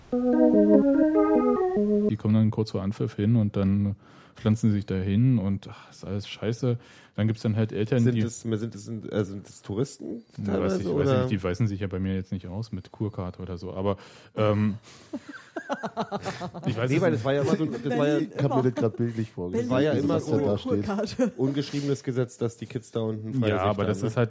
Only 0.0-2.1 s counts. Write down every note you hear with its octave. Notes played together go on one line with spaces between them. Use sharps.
B3
D#4
G#3
C#4
D#4
G#4
B3
F#4
G#3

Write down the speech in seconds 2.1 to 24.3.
Die kommen dann kurz vor Anpfiff hin und dann pflanzen sie sich da hin und ach, ist alles scheiße. Dann gibt's dann halt Eltern, Sind die. das, sind das, äh, sind das Touristen Ja, weiß teilweise ich, weiß oder? nicht, die weisen sich ja bei mir jetzt nicht aus mit Kurkarte oder so, aber ähm, ich weiß nee, weil nicht. das war ja immer so, das war ja Berlin. Ich habe mir das gerade bildlich vorgestellt. war ja immer so da steht. Ungeschriebenes Gesetz, dass die Kids da unten freie Ja, Sicht aber das haben, ist ne?